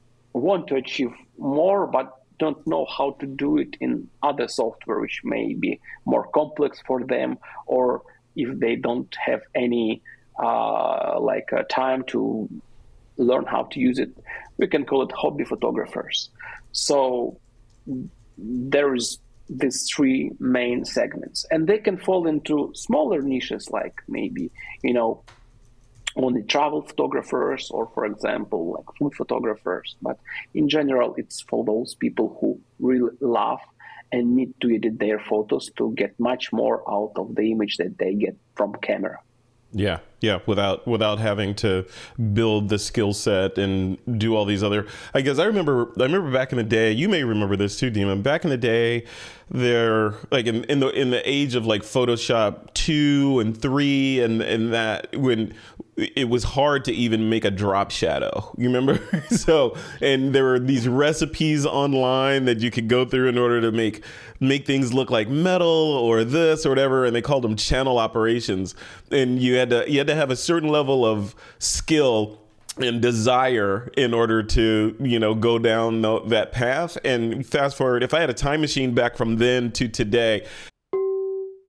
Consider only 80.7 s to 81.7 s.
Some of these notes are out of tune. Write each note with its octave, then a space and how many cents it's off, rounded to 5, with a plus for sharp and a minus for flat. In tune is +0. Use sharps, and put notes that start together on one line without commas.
G4 -35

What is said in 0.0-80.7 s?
want to achieve more but don't know how to do it in other software which may be more complex for them or if they don't have any uh, like uh, time to learn how to use it we can call it hobby photographers so there is these three main segments. And they can fall into smaller niches like maybe you know only travel photographers or for example like food photographers. But in general it's for those people who really love and need to edit their photos to get much more out of the image that they get from camera yeah. Yeah without without having to build the skill set and do all these other i guess i remember i remember back in the day you may remember this too Dima back in the day there like in, in the in the age of like photoshop 2 and 3 and and that when it was hard to even make a drop shadow you remember? So and there were these recipes online that you could go through in order to make make things look like metal or this or whatever and they called them channel operations. And you had to you had to have a certain level of skill and desire in order to you know go down the, that path. And fast forward if i had a time machine back from then to today